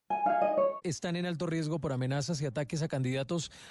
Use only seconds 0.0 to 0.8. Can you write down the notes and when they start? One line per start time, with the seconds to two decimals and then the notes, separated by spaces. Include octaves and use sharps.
0.10 G#5
0.26 D#4 G#4 F5
0.41 D#5
0.57 C#5